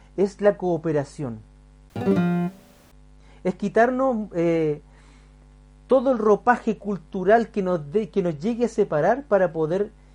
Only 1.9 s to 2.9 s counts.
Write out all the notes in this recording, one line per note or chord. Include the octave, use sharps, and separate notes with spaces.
A#2
B3
G3
D4
F3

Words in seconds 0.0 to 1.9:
es la cooperación.